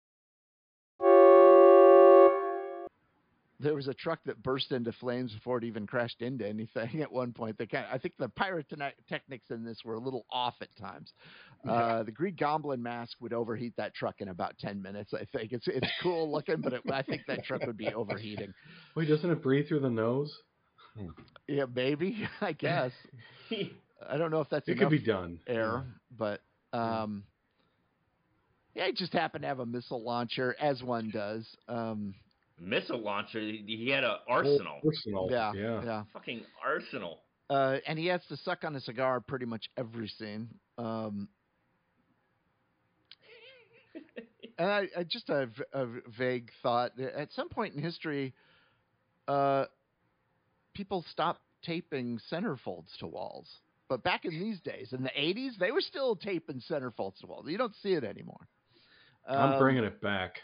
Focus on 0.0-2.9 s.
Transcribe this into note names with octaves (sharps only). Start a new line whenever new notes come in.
F4 G4 C#5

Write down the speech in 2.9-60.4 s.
there was a truck that burst into flames before it even crashed into anything at one point. They kind of, I think the pyrotechnics in this were a little off at times. Yeah. Uh, the Green Goblin mask would overheat that truck in about ten minutes. I think it's it's cool looking, but it, I think that truck would be overheating. Wait, doesn't it breathe through the nose? Yeah, maybe. I guess. I don't know if that's it could be done air, but um, yeah, he just happened to have a missile launcher, as one does. Um, missile launcher. He had an arsenal. arsenal. Yeah, yeah, yeah. Fucking arsenal. Uh, and he has to suck on a cigar pretty much every scene. Um, and I, I just a, a, vague thought. At some point in history, uh, people stopped taping centerfolds to walls. But back in these days, in the 80s, they were still taping centerfolds to walls. You don't see it anymore. I'm um, bringing it back.